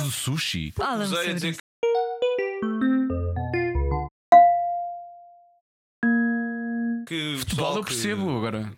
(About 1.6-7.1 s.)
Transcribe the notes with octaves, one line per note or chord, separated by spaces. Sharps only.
A#4
F#5
B4
G4
A3
C4
F2
B2
F4
C#2
D3
F5
A#3 G#6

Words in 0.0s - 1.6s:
do sushi. Gozei a dizer isso.